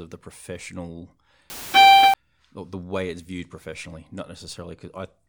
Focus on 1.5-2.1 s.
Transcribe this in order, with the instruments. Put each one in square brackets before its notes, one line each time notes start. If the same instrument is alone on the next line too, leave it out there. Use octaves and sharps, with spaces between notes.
[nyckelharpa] G5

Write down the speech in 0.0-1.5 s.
of the professional,